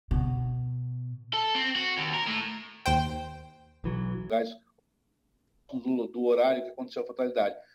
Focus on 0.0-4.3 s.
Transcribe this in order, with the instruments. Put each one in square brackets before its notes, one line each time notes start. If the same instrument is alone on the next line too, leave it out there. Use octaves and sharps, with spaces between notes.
[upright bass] B2
[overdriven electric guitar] A4
C4
F#4
D#2
A#4
A2
[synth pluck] D#2 C5 G5
[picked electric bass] B1 E3 F#3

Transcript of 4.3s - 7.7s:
raios do, do horário que aconteceu a fatalidade.